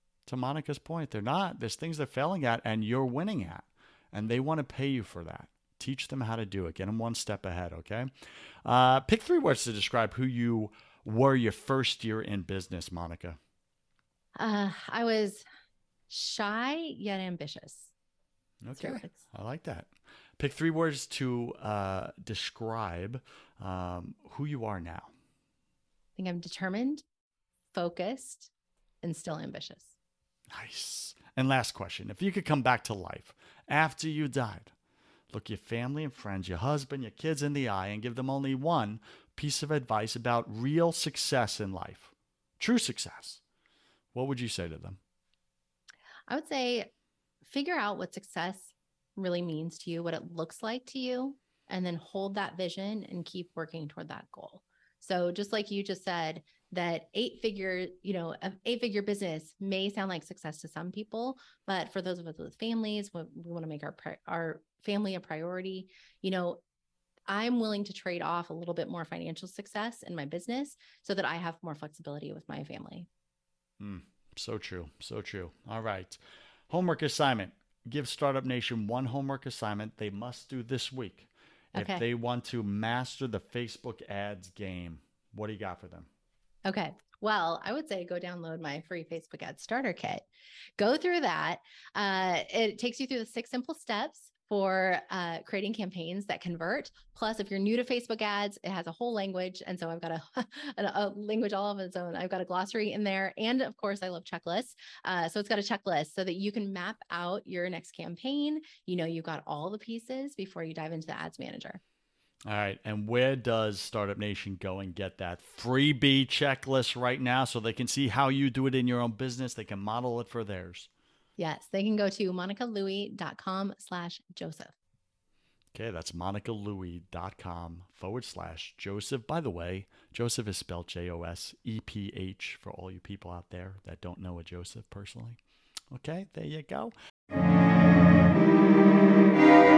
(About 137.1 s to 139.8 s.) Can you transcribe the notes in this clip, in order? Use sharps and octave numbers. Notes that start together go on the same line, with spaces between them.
F2 A2 D3 F3 C#4 D#5
D#3 G3 G#3 D#4 E4 G4
C#4 D#4 G4 B4 F5